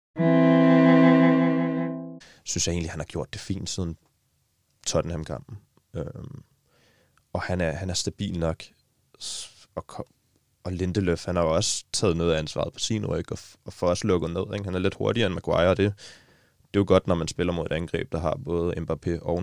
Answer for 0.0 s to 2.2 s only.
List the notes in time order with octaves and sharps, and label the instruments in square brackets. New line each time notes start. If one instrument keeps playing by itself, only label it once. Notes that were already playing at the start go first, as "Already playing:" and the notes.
[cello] E3 C4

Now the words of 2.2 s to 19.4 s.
synes jeg egentlig, han har gjort det fint siden Tottenham-kampen. Øhm, og han er, han er stabil nok. Og, og Lindeløf, han har jo også taget noget af ansvaret på sin ryg, og, og for os lukket ned. Ikke? Han er lidt hurtigere end Maguire, og det, det er jo godt, når man spiller mod et angreb, der har både Mbappé og